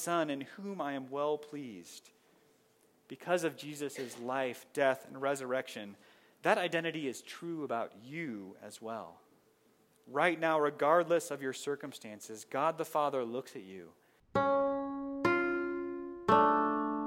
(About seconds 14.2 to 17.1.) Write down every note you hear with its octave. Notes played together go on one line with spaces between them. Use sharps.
C#4
F4
A3 D4